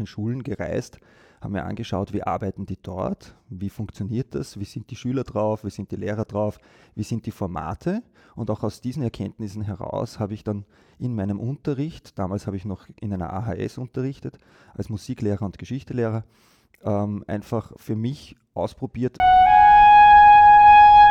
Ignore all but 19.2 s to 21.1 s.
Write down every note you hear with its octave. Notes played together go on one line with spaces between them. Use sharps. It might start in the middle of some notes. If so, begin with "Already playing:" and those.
Already playing: F#5
G#5
G#5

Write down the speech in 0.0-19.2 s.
in Schulen gereist, habe mir angeschaut, wie arbeiten die dort, wie funktioniert das, wie sind die Schüler drauf, wie sind die Lehrer drauf, wie sind die Formate. Und auch aus diesen Erkenntnissen heraus habe ich dann in meinem Unterricht, damals habe ich noch in einer AHS unterrichtet, als Musiklehrer und Geschichtelehrer, ähm, einfach für mich ausprobiert,